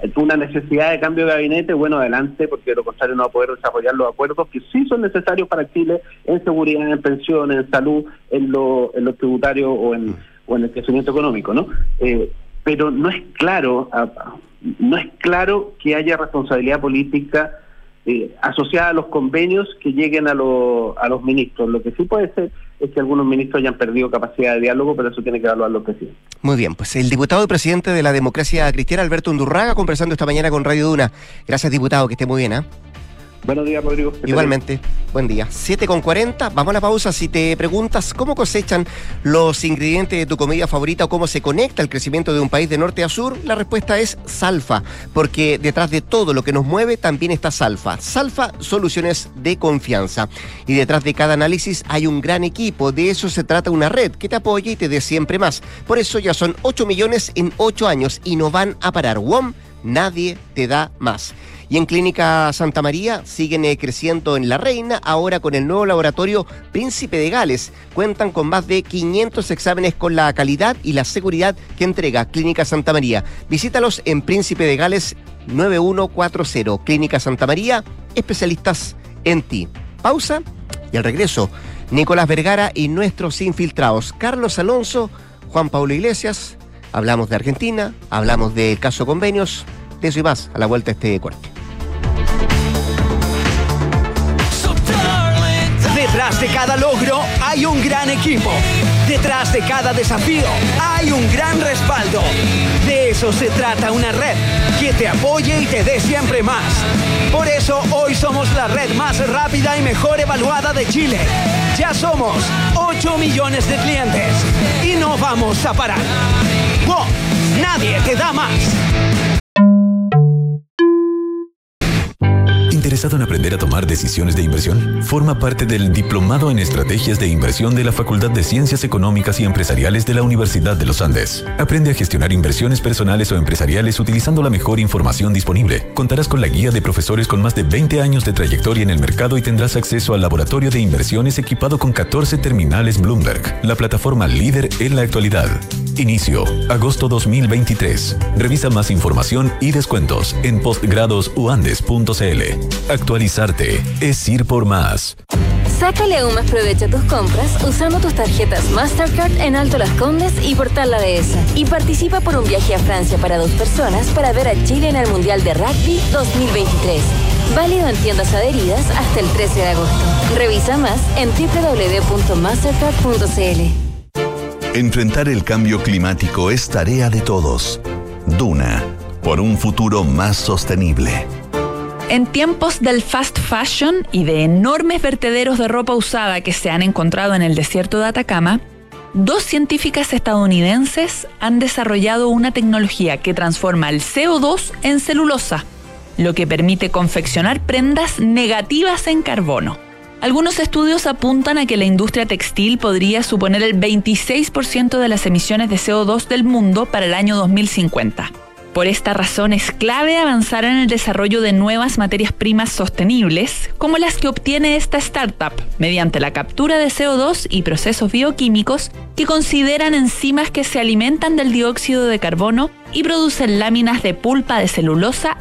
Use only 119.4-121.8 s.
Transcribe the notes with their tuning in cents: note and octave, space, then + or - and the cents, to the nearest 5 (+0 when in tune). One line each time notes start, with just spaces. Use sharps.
G#3 -45
D3 +10
F4 -45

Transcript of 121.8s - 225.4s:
¿Interesado en aprender a tomar decisiones de inversión? Forma parte del Diplomado en Estrategias de Inversión de la Facultad de Ciencias Económicas y Empresariales de la Universidad de los Andes. Aprende a gestionar inversiones personales o empresariales utilizando la mejor información disponible. Contarás con la guía de profesores con más de 20 años de trayectoria en el mercado y tendrás acceso al laboratorio de inversiones equipado con 14 terminales Bloomberg, la plataforma líder en la actualidad. Inicio, agosto 2023. Revisa más información y descuentos en postgradosuandes.cl. Actualizarte es ir por más. Sácale aún más provecho a tus compras usando tus tarjetas Mastercard en Alto Las Condes y Portal La Dehesa. Y participa por un viaje a Francia para dos personas para ver a Chile en el Mundial de Rugby 2023. Válido en tiendas adheridas hasta el 13 de agosto. Revisa más en www.mastercard.cl. Enfrentar el cambio climático es tarea de todos. Duna, por un futuro más sostenible. En tiempos del fast fashion y de enormes vertederos de ropa usada que se han encontrado en el desierto de Atacama, dos científicas estadounidenses han desarrollado una tecnología que transforma el CO2 en celulosa, lo que permite confeccionar prendas negativas en carbono. Algunos estudios apuntan a que la industria textil podría suponer el 26% de las emisiones de CO2 del mundo para el año 2050. Por esta razón es clave avanzar en el desarrollo de nuevas materias primas sostenibles, como las que obtiene esta startup, mediante la captura de CO2 y procesos bioquímicos que consideran enzimas que se alimentan del dióxido de carbono y producen láminas de pulpa de celulosa